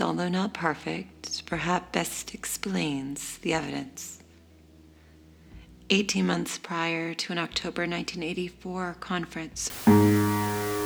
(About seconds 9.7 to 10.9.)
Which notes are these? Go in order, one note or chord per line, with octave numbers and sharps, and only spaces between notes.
G#2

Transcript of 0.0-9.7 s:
although not perfect, perhaps best explains the evidence. 18 months prior to an October 1984 conference